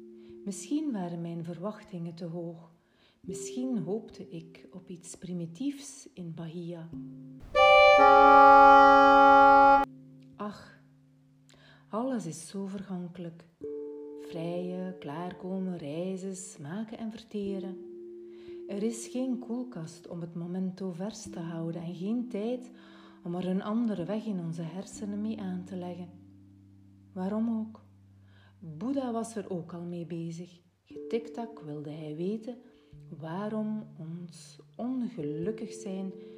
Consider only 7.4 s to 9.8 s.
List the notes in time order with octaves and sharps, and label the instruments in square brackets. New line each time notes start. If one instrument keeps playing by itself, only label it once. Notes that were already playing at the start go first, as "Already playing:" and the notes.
[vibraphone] C5 G5 [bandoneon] D5
[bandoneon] C#4 [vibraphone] G#4 G5 D6